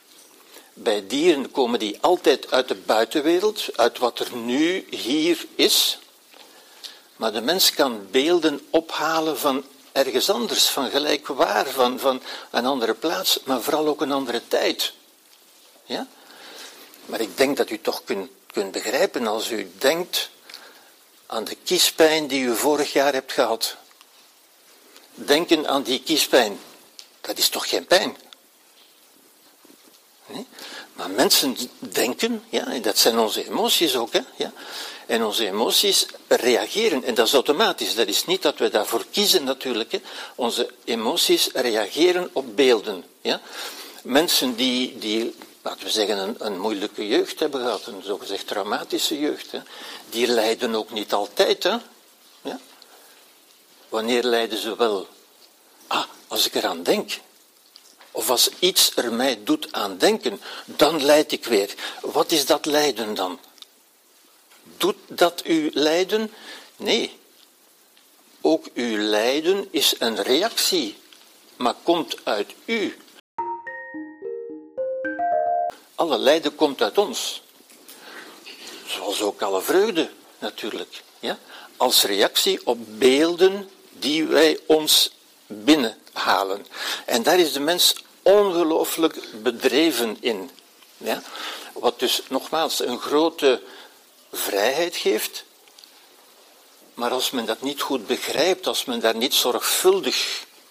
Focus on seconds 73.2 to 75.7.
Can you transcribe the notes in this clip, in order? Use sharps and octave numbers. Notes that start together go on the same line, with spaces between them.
F4 A#5
C5 A#6
D#4
G4 A#4
D#4
C5
D#4 G6
F5
A#4 D#5
F5